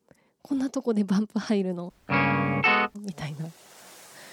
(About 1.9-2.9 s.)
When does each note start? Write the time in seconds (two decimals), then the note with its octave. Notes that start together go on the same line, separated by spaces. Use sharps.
2.09 C#2 G2 C#3 A#3 C#4
2.64 G#3 B3 F#4 A4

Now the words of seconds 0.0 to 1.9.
こんなとこでバンプ入るの？